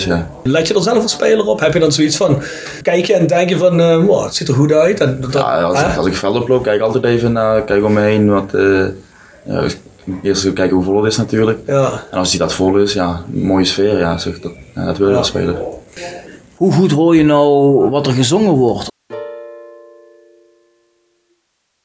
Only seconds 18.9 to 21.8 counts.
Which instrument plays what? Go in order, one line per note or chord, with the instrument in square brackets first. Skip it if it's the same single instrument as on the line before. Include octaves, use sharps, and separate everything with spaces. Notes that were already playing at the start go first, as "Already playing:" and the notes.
[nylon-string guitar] F4 A4 A#4 D5